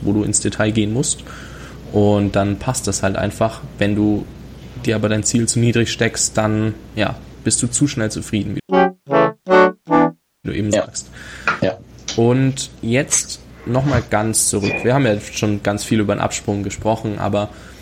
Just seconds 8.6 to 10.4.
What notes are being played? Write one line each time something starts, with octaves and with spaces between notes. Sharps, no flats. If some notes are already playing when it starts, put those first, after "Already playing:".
F#3 C#4 G4
C#3 E3 A3
F#3 A3 D4 F#4
E3 B3 D4